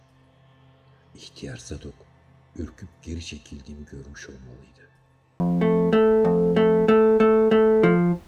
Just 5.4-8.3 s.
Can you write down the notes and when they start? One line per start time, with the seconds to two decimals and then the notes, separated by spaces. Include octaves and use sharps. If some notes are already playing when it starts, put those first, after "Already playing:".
Already playing: F2
5.61 A3
5.93 A3
6.25 F2
6.56 A3
6.88 A3
7.20 A3
7.51 A3
7.83 F3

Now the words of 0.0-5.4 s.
İhtiyar Zadok, ürküp geri çekildiğimi görmüş olmalıydı.